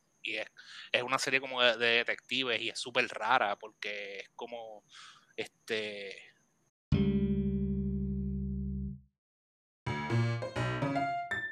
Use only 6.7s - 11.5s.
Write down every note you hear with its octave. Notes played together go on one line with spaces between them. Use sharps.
C#2 G3
D2
A#2
C5
B1
C#3
F5
A6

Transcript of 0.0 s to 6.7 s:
Y es, es una serie como de, de detectives y es súper rara porque es como, este